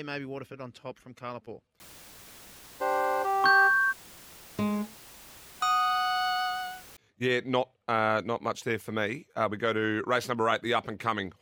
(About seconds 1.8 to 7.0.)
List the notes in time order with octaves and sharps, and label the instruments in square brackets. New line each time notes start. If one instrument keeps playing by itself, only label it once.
[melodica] D4 G4 C5
G4
[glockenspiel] C#6 G6
[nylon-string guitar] G#3
[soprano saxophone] F#5 [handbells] D#6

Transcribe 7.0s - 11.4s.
Yeah, not uh, not much there for me. Uh, we go to race number eight, the up and coming.